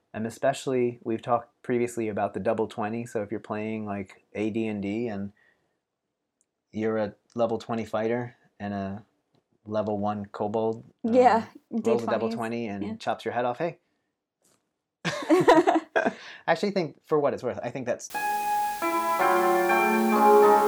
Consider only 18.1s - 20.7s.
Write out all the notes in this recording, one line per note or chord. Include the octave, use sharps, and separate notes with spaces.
G#5
E4
F#3 F4 G5
A3 G5
G#3 C#4
G#3 D#4 A4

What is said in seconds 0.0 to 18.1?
And especially, we've talked previously about the double twenty. So if you're playing like AD and D, and you're a level twenty fighter and a level one kobold, um, Yeah. rolls a double twenty and yeah. chops your head off. Hey, I actually think for what it's worth, I think that's